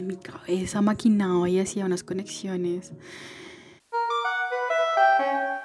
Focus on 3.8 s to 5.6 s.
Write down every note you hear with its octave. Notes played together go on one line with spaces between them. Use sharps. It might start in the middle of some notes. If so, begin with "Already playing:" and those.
A#4
D6
F#5
B4
E5
G5
C#4
G5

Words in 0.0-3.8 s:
en mi cabeza maquinaba y hacía unas conexiones.